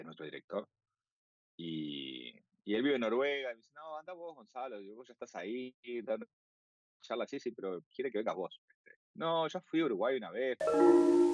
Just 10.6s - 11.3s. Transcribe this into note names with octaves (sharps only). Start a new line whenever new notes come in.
D#5
A#4
D4
F4
E4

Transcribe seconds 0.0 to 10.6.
es nuestro director, y, y, él vive en Noruega, y me dice, no, anda vos, Gonzalo, vos ya estás ahí, dando charla, sí, sí, pero quiere que vengas vos. Este, no, ya fui a Uruguay una vez,